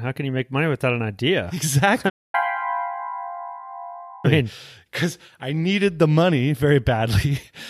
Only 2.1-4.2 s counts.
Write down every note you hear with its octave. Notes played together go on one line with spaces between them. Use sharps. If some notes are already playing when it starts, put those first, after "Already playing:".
F5 G5 G#5 B5 C6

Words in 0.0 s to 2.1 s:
How can you make money without an idea? Exactly.